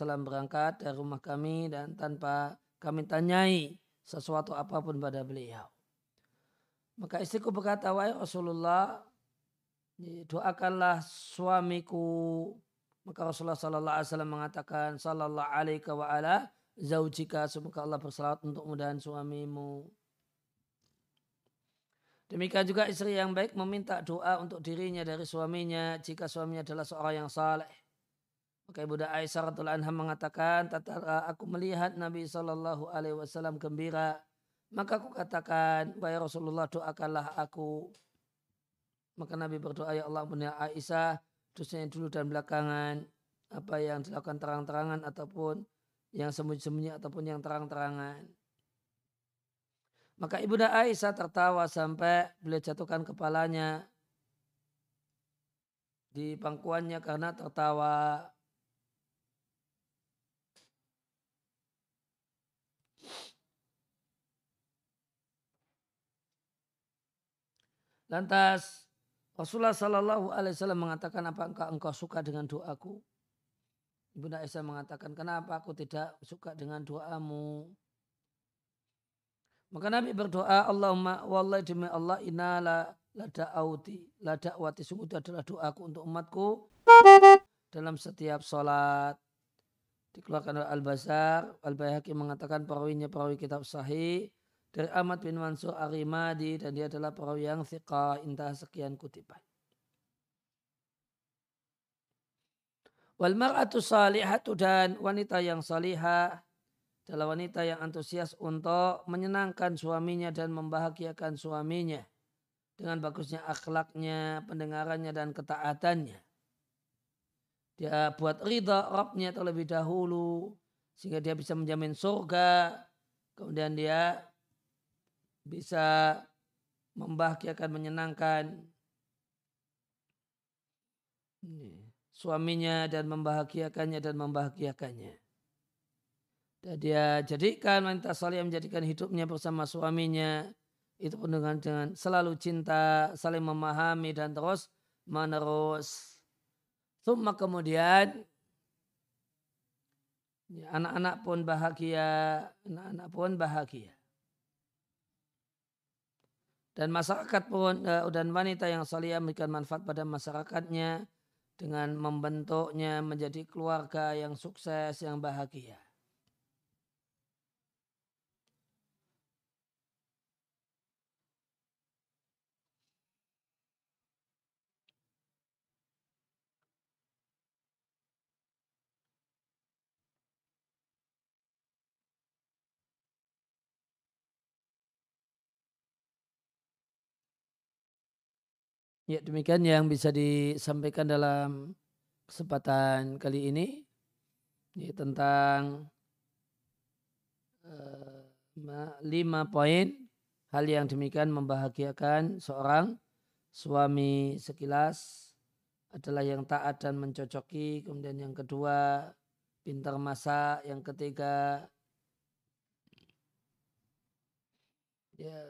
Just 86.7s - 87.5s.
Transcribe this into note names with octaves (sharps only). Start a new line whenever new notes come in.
A#4
G4
G4